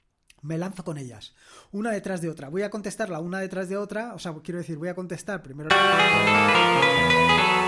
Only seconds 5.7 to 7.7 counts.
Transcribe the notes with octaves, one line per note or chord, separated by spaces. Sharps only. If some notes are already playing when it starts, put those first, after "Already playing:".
G3 F#4
E3
G#4
G#2
A4
A#3
B4
F3 A#4
C#3
B4
E2
B4
E2
G#4
F#3 A4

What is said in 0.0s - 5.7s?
me lanzo con ellas, una detrás de otra. Voy a contestarla una detrás de otra, o sea, quiero decir, voy a contestar primero